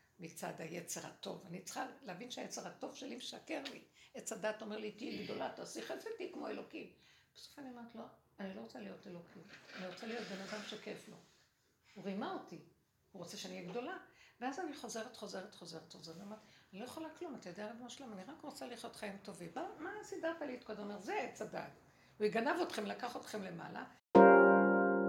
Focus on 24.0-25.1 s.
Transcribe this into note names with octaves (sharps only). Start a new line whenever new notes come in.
G3 C#4 F4 A#4 C5